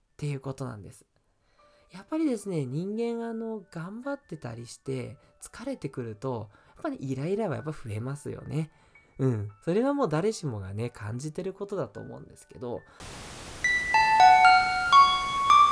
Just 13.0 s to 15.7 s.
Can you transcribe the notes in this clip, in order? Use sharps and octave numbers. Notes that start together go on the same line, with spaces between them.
B6
A5
F#5
F6
C#6
D6